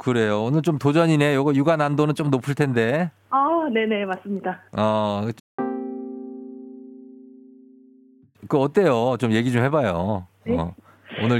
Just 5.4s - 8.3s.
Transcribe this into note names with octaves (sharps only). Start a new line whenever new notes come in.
A#3 C4 G4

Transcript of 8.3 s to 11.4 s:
그 어때요? 좀 얘기 좀 해봐요. 네. 어, 오늘